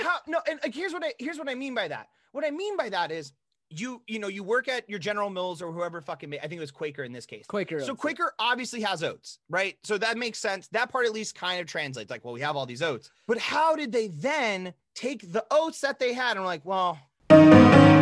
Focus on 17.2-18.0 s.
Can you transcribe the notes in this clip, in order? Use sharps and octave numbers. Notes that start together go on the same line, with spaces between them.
D#3 D#4
G#2 B3
D#3 C#4